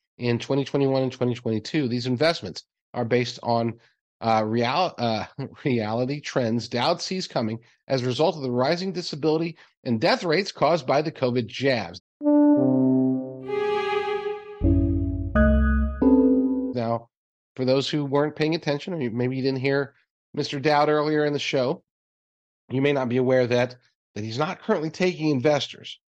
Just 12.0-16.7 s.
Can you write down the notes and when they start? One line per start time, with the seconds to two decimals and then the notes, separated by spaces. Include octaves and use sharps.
12.23 D4
12.57 C3
13.45 G4 G#4
14.61 G#1 F2 C#4 E4
15.35 C2 A3 D#5 D#6 F#6 G#6
16.02 C4 C#4 G4 A4 B4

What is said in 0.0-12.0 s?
in 2021 and 2022. These investments are based on uh, real, uh, reality trends Dowd sees coming as a result of the rising disability and death rates caused by the COVID jabs.